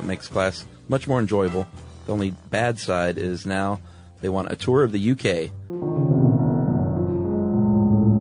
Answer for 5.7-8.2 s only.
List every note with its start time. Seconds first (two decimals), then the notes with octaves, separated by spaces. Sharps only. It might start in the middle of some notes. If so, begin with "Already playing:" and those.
Already playing: F3
5.82 D3 D#3
5.96 C#3
6.10 G1 C3
6.24 A#2
6.39 G1
6.67 F#2
6.96 F3
7.24 G#3
7.53 C#2 A#2
7.66 A2
7.80 G#2 C#3
7.93 A2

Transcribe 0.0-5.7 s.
It makes class much more enjoyable. The only bad side is now they want a tour of the UK